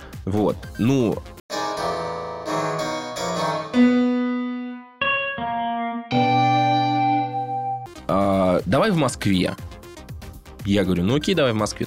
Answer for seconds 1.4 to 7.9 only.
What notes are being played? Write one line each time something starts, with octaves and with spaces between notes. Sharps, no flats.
C2 G#3 D#4 D5 G#5
A1 E2 A#2 B3 G4
G#2 D#3 E3 F#3 G#3
B2 D#4 C#5 F5
A#1 F#2 A#4 B4 C#5 D6
G2 D#3 A3 C#4 D#4
B3
C#5
A#3
B2 D4 D5 G5
G5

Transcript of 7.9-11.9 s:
а, давай в Москве. Я говорю, ну окей, давай в Москве.